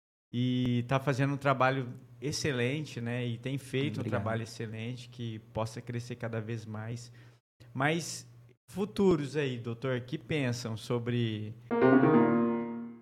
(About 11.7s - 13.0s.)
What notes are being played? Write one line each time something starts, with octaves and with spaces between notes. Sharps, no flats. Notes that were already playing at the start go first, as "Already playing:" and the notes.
A#3
C3
C#3
D#3
A#2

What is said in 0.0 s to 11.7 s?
e está fazendo um trabalho excelente, né? E tem feito um Obrigado. trabalho excelente que possa crescer cada vez mais. Mas futuros aí, doutor, que pensam sobre